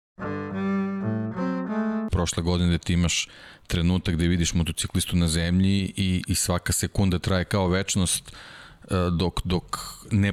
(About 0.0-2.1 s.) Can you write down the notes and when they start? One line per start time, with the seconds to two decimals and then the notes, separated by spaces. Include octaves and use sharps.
0.19 G2 D3
0.53 G3
1.01 A2
1.34 F#3 C4
1.68 G#3 A3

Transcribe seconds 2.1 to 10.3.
prošle godine gde ti imaš trenutak gde vidiš motociklistu na zemlji i, i svaka sekunda traje kao večnost e, dok, dok ne